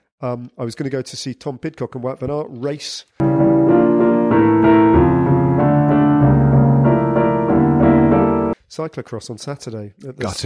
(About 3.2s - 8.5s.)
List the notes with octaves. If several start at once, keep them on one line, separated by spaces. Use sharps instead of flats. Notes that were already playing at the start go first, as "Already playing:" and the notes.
Already playing: C#3 E3 G3
C#3 E3 G3
F3 A#3 D4 F4
F3 A#3 D4 F4
A2 E3 A3 E4 A#4
A2 E3 A3 E4 A#4
F2 C#3 F3
F2 C#3 F3
D3 A3 D4
D3 A3 D4
C#2 C#3 G3 A#3
C#2 C#3 G3 A#3
F3 A3 E4 A#4 D5
F3 A3 E4 A#4 D5
E2 D3 G3 A#3 E4
E2 D3 G3 A#3 E4
G3 A#3 E4 A4 D5